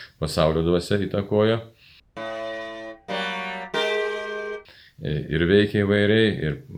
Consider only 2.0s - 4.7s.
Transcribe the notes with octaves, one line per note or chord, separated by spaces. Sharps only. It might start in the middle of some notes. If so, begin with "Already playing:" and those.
A2
F#3 G3 A#3
G#3 G4 A#4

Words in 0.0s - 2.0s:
pasaulio dvasia įtakoja